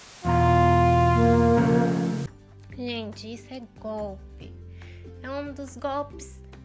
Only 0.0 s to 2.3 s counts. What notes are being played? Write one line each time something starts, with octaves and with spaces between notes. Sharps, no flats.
E2 B2 F4 A#5
A#3
C#3 F3 A3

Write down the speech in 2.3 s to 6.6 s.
Gente, isso é golpe. É um dos golpes